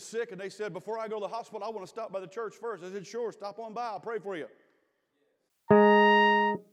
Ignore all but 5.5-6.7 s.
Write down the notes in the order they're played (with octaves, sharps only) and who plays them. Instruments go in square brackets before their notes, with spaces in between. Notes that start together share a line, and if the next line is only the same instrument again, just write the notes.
[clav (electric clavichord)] G#3 [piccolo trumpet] A#5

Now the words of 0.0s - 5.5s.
sick, and they said, Before I go to the hospital, I want to stop by the church first. I said, Sure, stop on by, I'll pray for you.